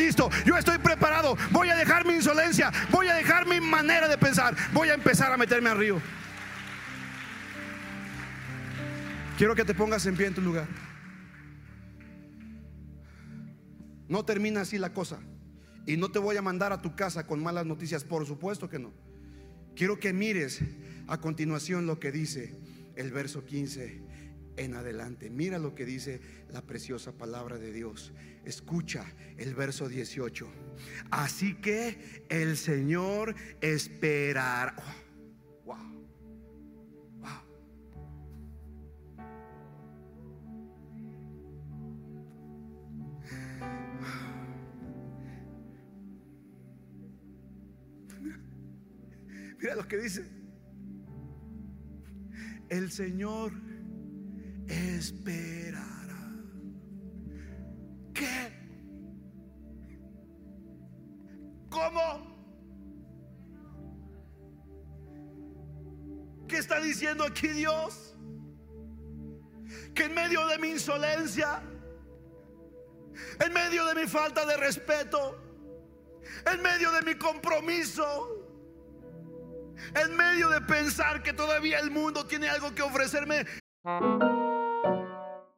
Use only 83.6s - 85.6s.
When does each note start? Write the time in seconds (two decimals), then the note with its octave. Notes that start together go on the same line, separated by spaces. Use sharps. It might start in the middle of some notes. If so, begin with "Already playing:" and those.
83.86 F3
84.00 G#3 A3 B3
84.20 B3 A#4 D#5 F6
84.84 F#3 D5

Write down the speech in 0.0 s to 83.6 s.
listo, yo estoy preparado, voy a dejar mi insolencia, voy a dejar mi manera de pensar, voy a empezar a meterme al río? Quiero que te pongas en pie en tu lugar. No termina así la cosa. Y no te voy a mandar a tu casa con malas noticias, por supuesto que no. Quiero que mires a continuación lo que dice el verso 15 en adelante. Mira lo que dice la preciosa palabra de Dios. Escucha el verso 18. Así que el Señor esperará. Mira lo que dice. El Señor esperará. ¿Qué? ¿Cómo? ¿Qué está diciendo aquí Dios? Que en medio de mi insolencia, en medio de mi falta de respeto, en medio de mi compromiso, en medio de pensar que todavía el mundo tiene algo que ofrecerme,